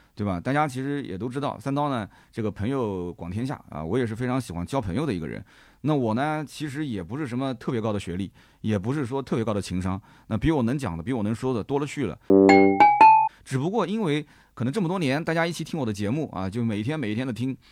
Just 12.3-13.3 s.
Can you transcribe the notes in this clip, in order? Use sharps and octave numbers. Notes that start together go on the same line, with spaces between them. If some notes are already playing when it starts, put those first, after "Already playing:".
Already playing: G2
G5
G#5
A5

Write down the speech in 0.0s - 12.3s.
对吧？大家其实也都知道，三刀呢，这个朋友广天下啊，我也是非常喜欢交朋友的一个人。那我呢，其实也不是什么特别高的学历，也不是说特别高的情商。那比我能讲的，比我能说的多了去了。